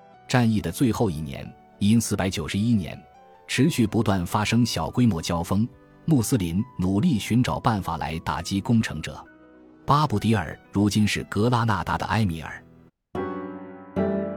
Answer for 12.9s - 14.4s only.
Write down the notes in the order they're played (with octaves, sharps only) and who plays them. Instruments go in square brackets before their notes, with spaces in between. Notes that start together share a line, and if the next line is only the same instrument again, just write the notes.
[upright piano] G2 F#3 C#4 G4 B4 [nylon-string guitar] F#4
[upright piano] F#2 E3 A3 E4 G4 [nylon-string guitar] G3